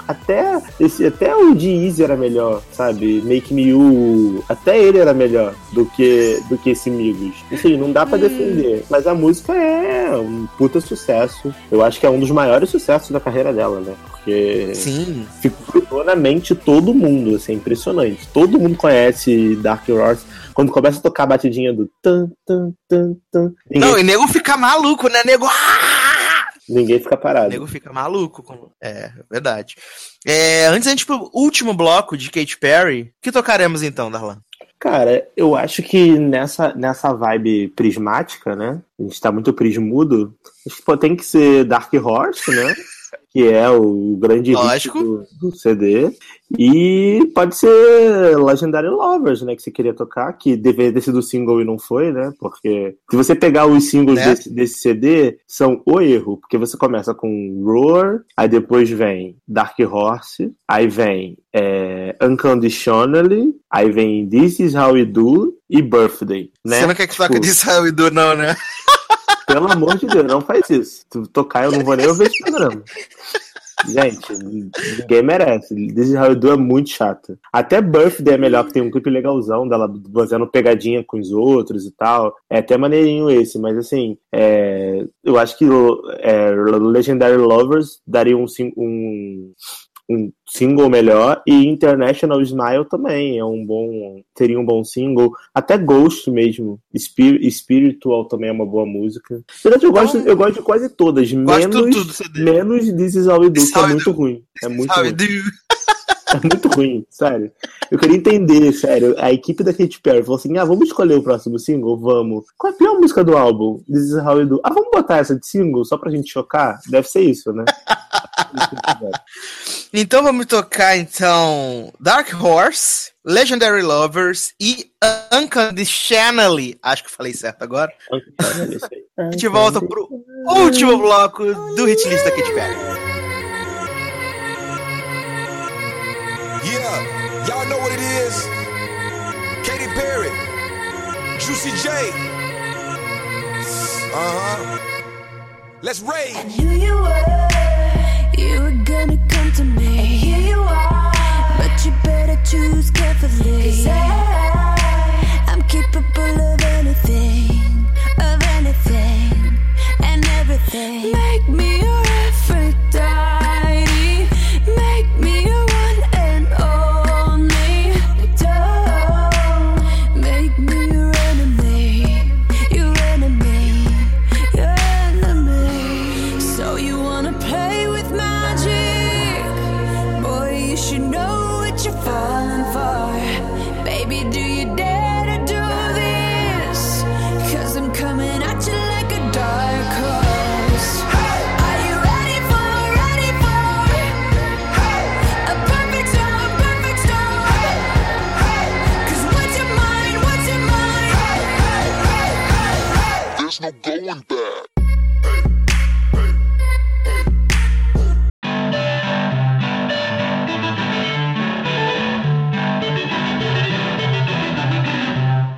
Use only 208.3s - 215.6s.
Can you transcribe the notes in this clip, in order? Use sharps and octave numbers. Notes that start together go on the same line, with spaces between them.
G3 B3
C3 D5
G3 B3
C3
G3 B3
A2 D5
G3 B3
A2 E4
E4
G3 B3 G4
A4
D3
F#3 A3
D3 B4
A4
B4
F#3 A3
D3
G3 B3
D3 A4
F#4
G3 B3 E4
F#4
C3 A4
G4
F#4
G4
E3 G3 B3
C3 A4
G4
E3 G3 B3 F#4
E4
C3 D4
E4
F#3 B3 D4
C4
C3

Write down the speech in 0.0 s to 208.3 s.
Até, esse, até o G-Eazy era melhor, sabe? Make Me You. Até ele era melhor do que, do que esse Migos. Assim, não dá pra defender. Mas a música é um puta sucesso. Eu acho que é um dos maiores sucessos da carreira dela, né? Porque Sim. ficou na mente todo mundo, assim, impressionante. Todo mundo conhece Dark Horse. Quando começa a tocar a batidinha do tan, tan, tan, tan, ninguém, Não, e nego fica maluco, né? Nego. Ah! ninguém fica O parado. nego fica maluco. Com... É, verdade. É, antes da gente pro último bloco de Katy Perry, que tocaremos então, Darlan? Cara, eu acho que nessa, nessa vibe prismática, né? A gente tá muito prismudo. Acho que pô, tem que ser Dark Horse, né? Que é o grande hit Lógico. do, do CD. E pode ser Legendary Lovers, né? Que você queria tocar, que deveria ter sido single e não foi, né? Porque se você pegar os singles Né? desse, desse CD, são o erro. Porque você começa com Roar, aí depois vem Dark Horse, aí vem é, Unconditionally, aí vem This Is How We Do e Birthday, né? Você não quer que toque Tipo, de Saul do não, né? Pelo amor de Deus, não faz isso. Se tocar, eu não vou nem ouvir esse programa. Gente, ninguém merece. This is How You Do é muito chato. Até Birthday é melhor, que tem um clipe legalzão dela fazendo pegadinha com os outros e tal. É até maneirinho esse, mas assim, é, eu acho que é, Legendary Lovers daria um, um, um single melhor e International Smile também é um bom teria um bom single. Até Ghost mesmo Spir- Spiritual também é uma boa música. Na verdade eu gosto eu gosto de quase todas Gosto menos tudo, menos This Is How We Do que é muito ruim é muito ruim. É muito ruim sério. Eu queria entender sério a equipe da Katy Perry falou assim ah vamos escolher o próximo single? Vamos. Qual é a pior música do álbum? This Is How We Do. Ah vamos botar essa de single só pra gente chocar? Deve ser isso né? Então vamos tocar então Dark Horse, Legendary Lovers e Unconditionally. Acho que falei certo agora. A gente volta pro último bloco do hitlist da Katy Perry. Y'all know what it is. Katy Perry, Juicy J. Uh huh. Let's rage. knew you were, you were gonna come to me. And here you are, but you better choose carefully. Cause I, I'm capable of anything, of anything, and everything. Make me your going back.